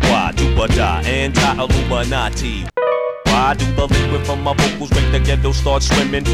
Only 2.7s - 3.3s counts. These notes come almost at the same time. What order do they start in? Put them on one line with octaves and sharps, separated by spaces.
B4 D#5 D5 C#6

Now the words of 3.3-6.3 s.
Why do the liquid from my vocals make the ghetto start swimming?